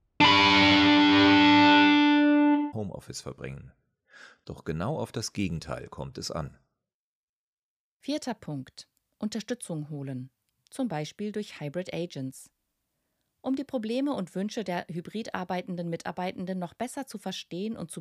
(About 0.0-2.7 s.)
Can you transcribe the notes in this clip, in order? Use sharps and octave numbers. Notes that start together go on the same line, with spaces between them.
D4 B5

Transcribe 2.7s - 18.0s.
Homeoffice verbringen. Doch genau auf das Gegenteil kommt es an. Vierter Punkt. Unterstützung holen. Zum Beispiel durch Hybrid Agents. Um die Probleme und Wünsche der hybrid arbeitenden Mitarbeitenden noch besser zu verstehen und zu